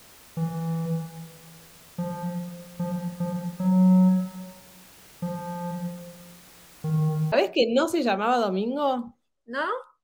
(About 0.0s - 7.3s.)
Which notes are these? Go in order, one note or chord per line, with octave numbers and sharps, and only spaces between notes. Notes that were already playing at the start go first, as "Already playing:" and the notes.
E3
F3
F3
F3
F#3
F3
D#3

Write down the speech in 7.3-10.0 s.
¿Sabes que no se llamaba Domingo? ¿No?